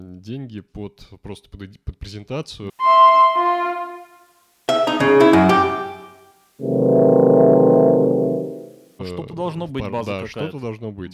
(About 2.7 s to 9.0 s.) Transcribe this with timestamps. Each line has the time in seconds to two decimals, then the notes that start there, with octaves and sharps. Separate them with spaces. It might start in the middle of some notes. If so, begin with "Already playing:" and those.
2.81 E5 C6
3.36 F4
4.69 E5
4.87 D#4
5.00 C#3
5.20 E4
5.33 F#2
5.49 G4
6.61 C3 D#3 E3 F#3 A3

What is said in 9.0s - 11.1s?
Ну, что-то должно быть, пар... база да, какая-то. Что-то должно быть.